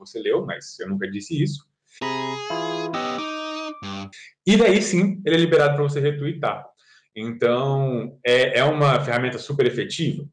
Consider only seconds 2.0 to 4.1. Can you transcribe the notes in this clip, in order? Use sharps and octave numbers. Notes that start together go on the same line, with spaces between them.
C3 G#4 A#5 B5
E3 E4 F4
B3 C#4 G4 D#5 E6
D#4 D6
G2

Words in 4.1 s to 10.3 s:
E daí sim, ele é liberado para você retweetar. Então, é, é uma ferramenta super efetiva?